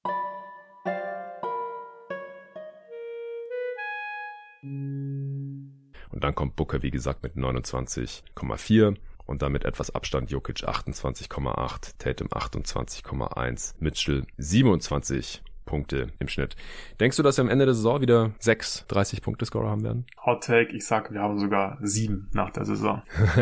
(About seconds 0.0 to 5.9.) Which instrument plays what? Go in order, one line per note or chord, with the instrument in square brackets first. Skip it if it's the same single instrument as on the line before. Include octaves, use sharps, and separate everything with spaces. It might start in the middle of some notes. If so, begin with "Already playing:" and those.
[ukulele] D5 B5
G4 C5 D5 F5
A#4 B5
C#5
D#5
[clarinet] A#4
B4
G#5
[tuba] C#3